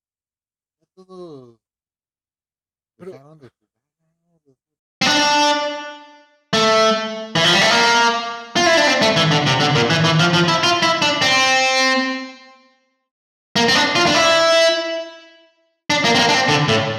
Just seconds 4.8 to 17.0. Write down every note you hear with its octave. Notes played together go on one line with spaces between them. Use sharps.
C4
D4
A3
E3
F3
G3
A3
A#3
F4
E4
D4
C4
A3
E3
D3
C3
D3
A#2
E3
E3
F3
F3
E4
F4
E4
D4
C4
A#3
C4
D4
F4
D4
E4
D4
A#3
C4
A#3
D4
C4
D3
A2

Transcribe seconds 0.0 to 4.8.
ya todos Pero- dejaron de jugar, de